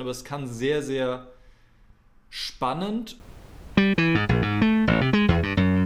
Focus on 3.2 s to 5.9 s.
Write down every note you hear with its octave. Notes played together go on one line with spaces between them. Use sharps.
G3
E3
G#2
A#1
G#2
A3
A1
C3
G#3
E2
G2
F#2